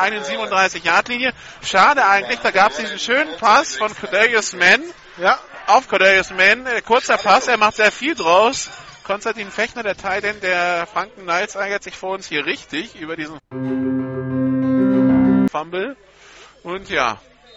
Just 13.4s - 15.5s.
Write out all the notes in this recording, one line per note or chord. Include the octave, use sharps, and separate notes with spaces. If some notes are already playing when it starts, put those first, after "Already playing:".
C3
C3
C3
C3
C3
C4
C4
C4
G3
C3
C2
G3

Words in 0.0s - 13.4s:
eigenen 37 Yard Linie. Schade eigentlich, da gab es diesen schönen Pass von Cordarius Mann ja, auf Cordarius Mann. Äh, kurzer Pass, er macht sehr viel draus. Konstantin Fechner, der Titan der Franken Knights, ärgert sich vor uns hier richtig über diesen